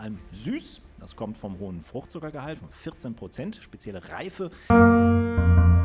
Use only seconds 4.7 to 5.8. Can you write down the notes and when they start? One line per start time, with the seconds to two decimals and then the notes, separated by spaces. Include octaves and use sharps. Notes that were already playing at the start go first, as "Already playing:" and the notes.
Already playing: F#2 A#3
5.38 F2
5.57 F2